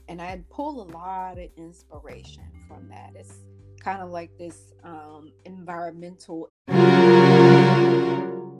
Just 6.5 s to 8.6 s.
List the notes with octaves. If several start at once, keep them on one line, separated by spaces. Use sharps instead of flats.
C#3 F#3 G3 F4 F#4 A#4